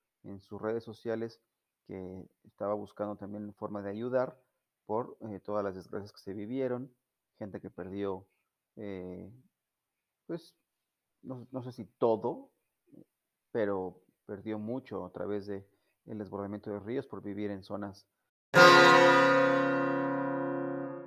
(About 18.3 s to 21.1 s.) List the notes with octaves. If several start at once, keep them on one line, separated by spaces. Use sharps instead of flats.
C#3 F3 B3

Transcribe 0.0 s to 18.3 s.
en sus redes sociales que estaba buscando también forma de ayudar por eh, todas las desgracias que se vivieron, gente que perdió, eh, pues, no, no, sé si todo, pero perdió mucho a través de el desbordamiento de ríos por vivir en zonas,